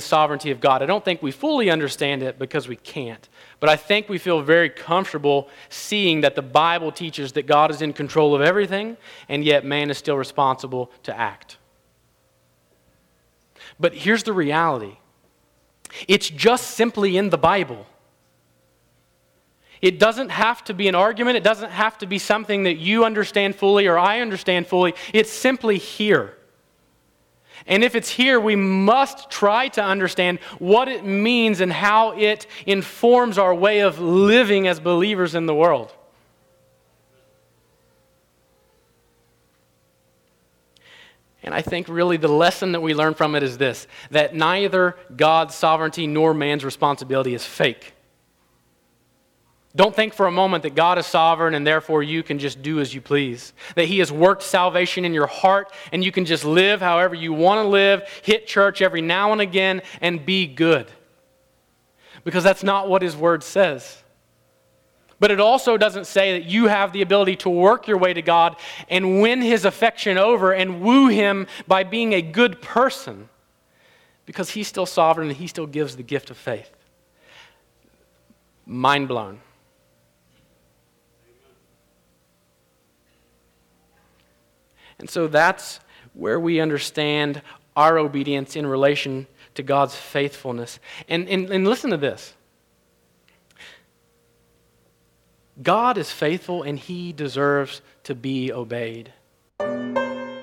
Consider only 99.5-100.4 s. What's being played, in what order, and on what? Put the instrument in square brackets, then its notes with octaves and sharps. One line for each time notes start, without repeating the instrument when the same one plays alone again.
[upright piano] B2 G#3 D5
C5